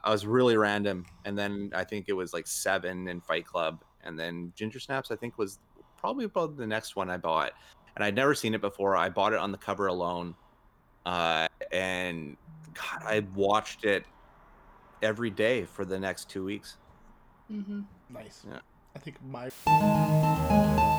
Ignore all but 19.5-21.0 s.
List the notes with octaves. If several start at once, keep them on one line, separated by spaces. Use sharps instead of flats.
D#3 A5
G#3
D#3 G#5
D#3
C4 A5
D#2
G#3 G#5
D#2
A5